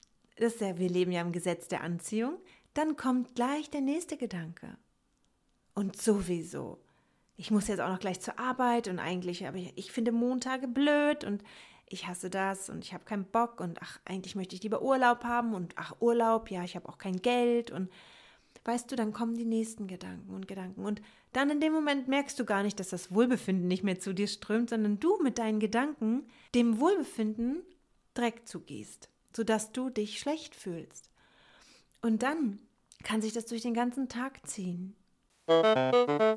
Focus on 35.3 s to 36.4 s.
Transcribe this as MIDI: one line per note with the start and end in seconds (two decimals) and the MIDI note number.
35.49 35.61 52
35.63 35.74 57
35.75 35.88 48
35.93 36.02 59
36.07 36.15 50
36.19 36.31 57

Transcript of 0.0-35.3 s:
das ja, wir leben ja im Gesetz der Anziehung, dann kommt gleich der nächste Gedanke. Und sowieso. Ich muss jetzt auch noch gleich zur Arbeit und eigentlich, aber ich, ich finde Montage blöd und ich hasse das und ich habe keinen Bock und ach, eigentlich möchte ich lieber Urlaub haben und ach, Urlaub, ja, ich habe auch kein Geld und weißt du, dann kommen die nächsten Gedanken und Gedanken und dann in dem Moment merkst du gar nicht, dass das Wohlbefinden nicht mehr zu dir strömt, sondern du mit deinen Gedanken dem Wohlbefinden Dreck zugehst sodass du dich schlecht fühlst. Und dann kann sich das durch den ganzen Tag ziehen.